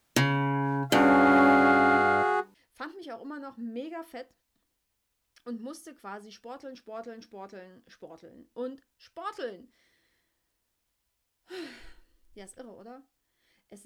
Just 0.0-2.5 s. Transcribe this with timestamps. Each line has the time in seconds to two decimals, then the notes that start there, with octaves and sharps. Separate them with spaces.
0.16 C#3
0.92 G2 C#4 F#4 G#4 F5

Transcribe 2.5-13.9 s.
Fand mich auch immer noch mega fett und musste quasi sporteln, sporteln, sporteln, sporteln und sporteln. Ja, ist irre, oder? Es